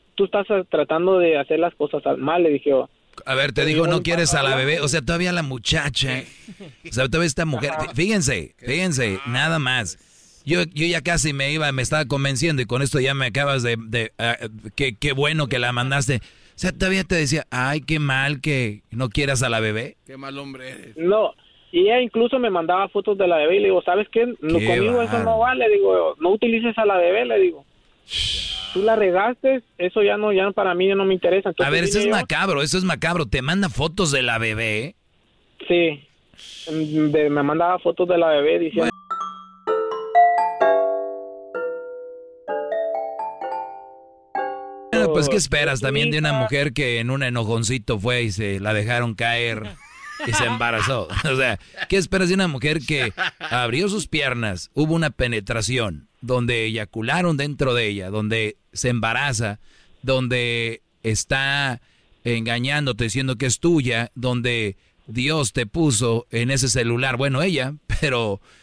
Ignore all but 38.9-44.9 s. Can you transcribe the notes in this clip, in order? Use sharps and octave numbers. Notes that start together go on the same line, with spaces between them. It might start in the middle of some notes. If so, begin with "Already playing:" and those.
Already playing: D6
E6
D6
E4 A4 C5 E6
C6
F5
A5
D4 G4 B4 E5
E4 B4
D4 A4 C5 D5
E5
G5
A5
E4 G4 C5 G5
A5
G5
D4 G4 C5 G5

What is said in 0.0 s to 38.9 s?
tú estás tratando de hacer las cosas al mal, le dije yo. A ver, te digo, no quieres a la bebé. O sea, todavía la muchacha. O sea, todavía esta mujer. fí- Fíjense, fíjense, nada más. Yo, yo ya casi me iba, me estaba convenciendo y con esto ya me acabas de... de ah, qué, qué bueno que la mandaste. O sea, todavía te decía, ay, qué mal que no quieras a la bebé. Qué mal hombre eres. No, y ella incluso me mandaba fotos de la bebé y le digo, ¿sabes qué? No, Qué conmigo eso no vale, le digo, no utilices a la bebé, le digo. Tú la regaste, eso ya no, ya para mí ya no me interesa. Entonces A ver, eso es yo- macabro, eso es macabro. Te manda fotos de la bebé. Sí, de- me mandaba fotos de la bebé diciendo...